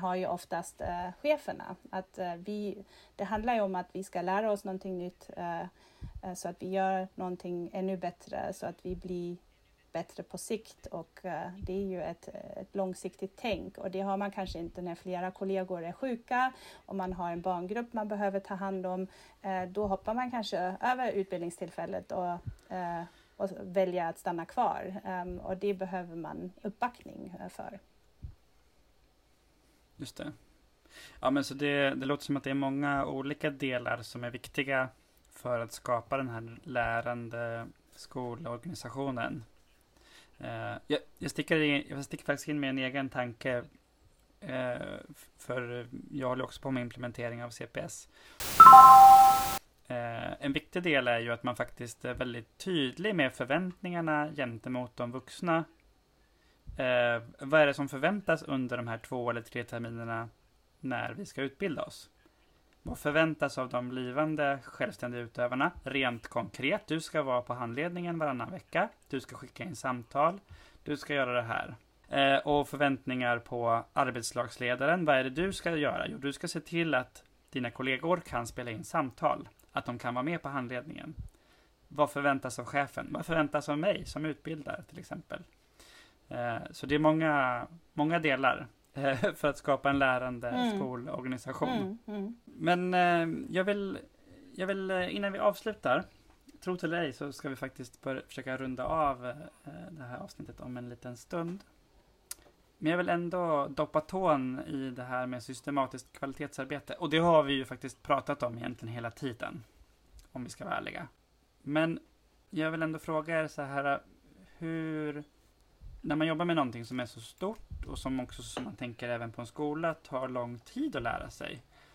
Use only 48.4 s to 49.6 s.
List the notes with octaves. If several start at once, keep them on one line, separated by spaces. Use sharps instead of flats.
E6
C6
G5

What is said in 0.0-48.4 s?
har ju oftast uh, cheferna. Att, uh, vi, det handlar ju om att vi ska lära oss någonting nytt uh, så att vi gör någonting ännu bättre så att vi blir bättre på sikt och det är ju ett, ett långsiktigt tänk och det har man kanske inte när flera kollegor är sjuka och man har en barngrupp man behöver ta hand om. Då hoppar man kanske över utbildningstillfället och och välja att stanna kvar. Um, och det behöver man uppbackning eh, för. Just det. Ja, men så det, det låter som att det är många olika delar som är viktiga för att skapa den här lärande skolorganisationen. Eh, jag, jag, sticker in, jag sticker faktiskt in med en egen tanke. Eh, för jag håller också på med implementering av CPS.